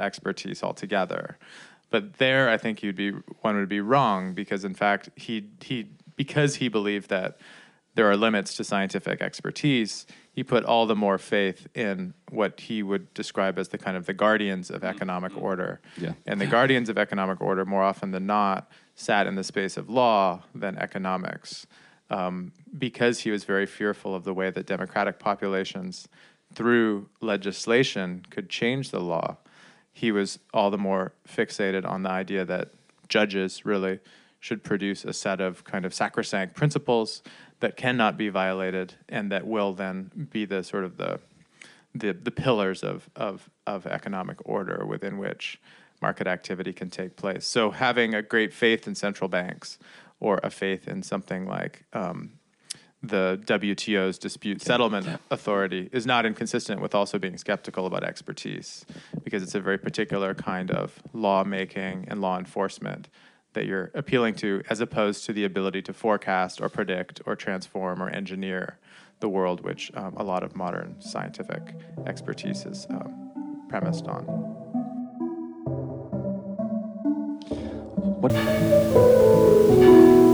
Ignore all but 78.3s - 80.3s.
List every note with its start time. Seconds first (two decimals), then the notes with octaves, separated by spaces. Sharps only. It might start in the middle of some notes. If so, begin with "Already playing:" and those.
Already playing: A2 D5
78.47 D#5
78.59 E3
78.71 D5
78.91 C5
78.95 A2 B4
79.20 A4
79.33 E3
79.44 G#4
79.69 B2 F#4
79.87 E4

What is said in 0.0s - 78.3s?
expertise altogether. But there, I think you'd be one would be wrong because, in fact, he he because he believed that there are limits to scientific expertise, he put all the more faith in what he would describe as the kind of the guardians of economic order. Yeah. And the guardians of economic order, more often than not, sat in the space of law than economics, um, because he was very fearful of the way that democratic populations, through legislation, could change the law. He was all the more fixated on the idea that judges really should produce a set of kind of sacrosanct principles that cannot be violated and that will then be the sort of the the, the pillars of, of, of economic order within which market activity can take place. So having a great faith in central banks or a faith in something like um, the WTO's dispute settlement authority is not inconsistent with also being skeptical about expertise because it's a very particular kind of lawmaking and law enforcement that you're appealing to as opposed to the ability to forecast or predict or transform or engineer the world which um, a lot of modern scientific expertise is um, premised on. What